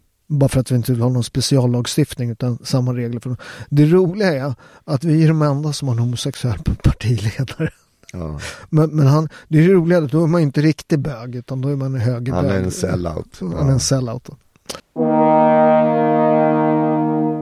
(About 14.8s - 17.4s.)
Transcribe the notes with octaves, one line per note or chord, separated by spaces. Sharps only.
D#3 A#3